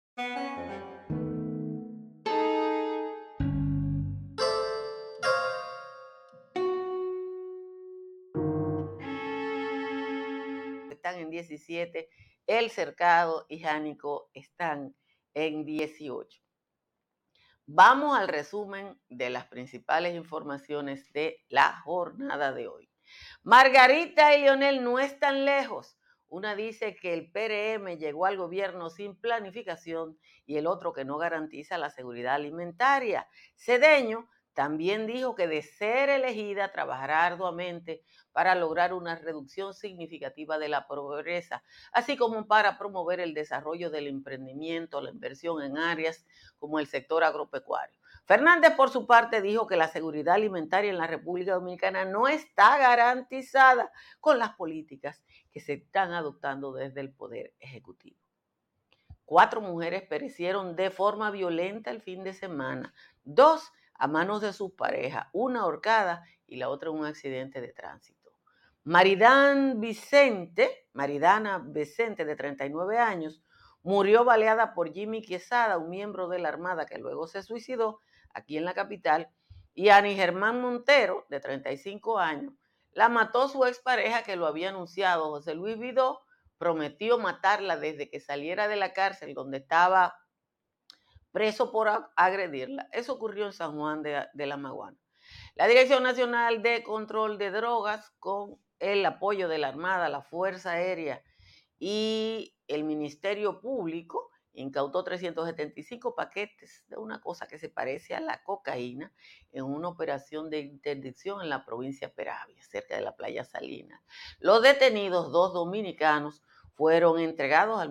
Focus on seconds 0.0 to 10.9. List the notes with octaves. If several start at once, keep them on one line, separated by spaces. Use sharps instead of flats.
B3
C#4
F2
G3
D#3 A3 B3
D#4 G#4 A4
G1 C#4
A4 C5 D5 E5
C5 C#5 D#5 F5
F#4
G1 D#3
C#4 A4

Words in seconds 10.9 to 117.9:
están en 17. El Cercado y Jánico están en 18. Vamos al resumen de las principales informaciones de la jornada de hoy. Margarita y Leonel no están lejos. Una dice que el PRM llegó al gobierno sin planificación y el otro que no garantiza la seguridad alimentaria. Cedeño también dijo que de ser elegida trabajará arduamente para lograr una reducción significativa de la pobreza, así como para promover el desarrollo del emprendimiento, la inversión en áreas como el sector agropecuario. Fernández, por su parte, dijo que la seguridad alimentaria en la República Dominicana no está garantizada con las políticas que se están adoptando desde el Poder Ejecutivo. Cuatro mujeres perecieron de forma violenta el fin de semana. Dos a manos de su pareja, una ahorcada y la otra un accidente de tránsito. Maridán Vicente, Maridana Vicente, de 39 años, murió baleada por Jimmy Quesada, un miembro de la Armada que luego se suicidó aquí en la capital, y Ani Germán Montero, de 35 años, la mató su expareja que lo había anunciado. José Luis Vidó prometió matarla desde que saliera de la cárcel donde estaba preso por agredirla. Eso ocurrió en San Juan de, la Maguana. La Dirección Nacional de Control de Drogas, con el apoyo de la Armada, la Fuerza Aérea y el Ministerio Público, incautó 375 paquetes de una cosa que se parece a la cocaína en una operación de interdicción en la provincia de Peravia, cerca de la playa Salina. Los detenidos, dos dominicanos, fueron entregados al